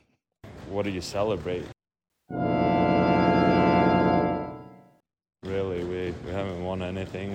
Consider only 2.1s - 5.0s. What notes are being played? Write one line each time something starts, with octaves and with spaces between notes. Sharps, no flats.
F#1 B1 F2 D3 E4 F5